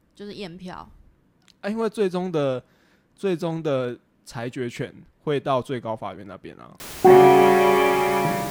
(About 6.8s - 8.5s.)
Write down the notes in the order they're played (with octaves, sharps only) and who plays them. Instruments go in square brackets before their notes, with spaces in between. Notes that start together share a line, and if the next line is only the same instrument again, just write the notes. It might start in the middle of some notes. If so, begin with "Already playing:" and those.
[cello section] C#3 G3 [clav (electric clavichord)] F#4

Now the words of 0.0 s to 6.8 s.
就是验票啊，因为最终的最终的裁决权会到最高法院那边啊。